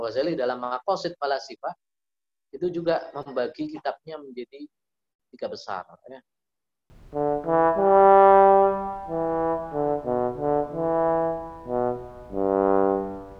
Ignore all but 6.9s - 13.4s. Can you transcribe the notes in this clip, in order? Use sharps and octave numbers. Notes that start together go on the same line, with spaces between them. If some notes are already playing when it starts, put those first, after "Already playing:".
D3
E3
G3
E3
D3
B2
D3
E3
B2
G2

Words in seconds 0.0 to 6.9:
Ghazali dalam Maqasid Falasifah itu juga membagi kitabnya menjadi tiga besar. Ya.